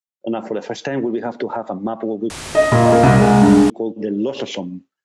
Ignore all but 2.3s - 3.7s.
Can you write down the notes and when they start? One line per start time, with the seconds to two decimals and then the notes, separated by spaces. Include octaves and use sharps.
2.55 D#5
2.72 A#2
2.92 A#3
3.03 C2
3.20 G#3
3.42 G2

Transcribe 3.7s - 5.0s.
call the lossosome.